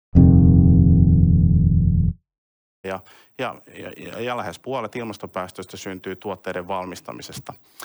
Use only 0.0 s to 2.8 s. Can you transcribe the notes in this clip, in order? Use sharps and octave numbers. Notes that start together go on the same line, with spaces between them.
D#1 F2 C3 D#3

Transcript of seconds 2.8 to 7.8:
ja, ja, ja, ja lähes puolet ilmastopäästöistä syntyy tuotteiden valmistamisesta.